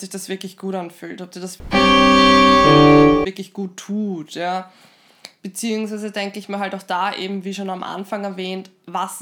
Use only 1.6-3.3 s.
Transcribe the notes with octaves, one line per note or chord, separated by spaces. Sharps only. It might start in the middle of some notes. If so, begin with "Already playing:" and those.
G2 C4 G4 C#5
D3 E3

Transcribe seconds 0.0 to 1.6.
sich das wirklich gut anfühlt, ob dir das